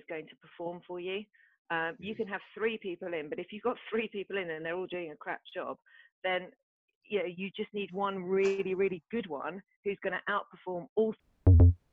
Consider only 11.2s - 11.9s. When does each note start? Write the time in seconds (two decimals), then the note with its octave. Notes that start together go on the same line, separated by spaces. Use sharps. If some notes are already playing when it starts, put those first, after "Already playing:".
11.47 F#2
11.54 E2
11.60 F2